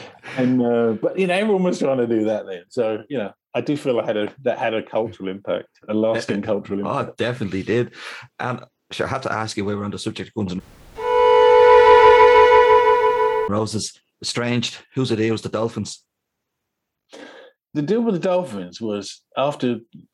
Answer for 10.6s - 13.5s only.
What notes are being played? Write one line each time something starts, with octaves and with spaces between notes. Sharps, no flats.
A4 B4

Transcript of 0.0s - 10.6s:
and uh, but you know, everyone was trying to do that then. So you know, I do feel I had a that had a cultural impact, a lasting cultural Oh, impact. it definitely did. And sure, I have to ask you we were on the subject of Guns and